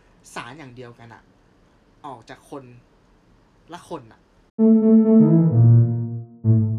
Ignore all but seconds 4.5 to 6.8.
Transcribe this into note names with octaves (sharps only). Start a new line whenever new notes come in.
A3
A3
A3
D#3
E3
A#2
A2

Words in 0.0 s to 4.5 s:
สารอย่างเดียวกันอะออกจากคนละคนอะ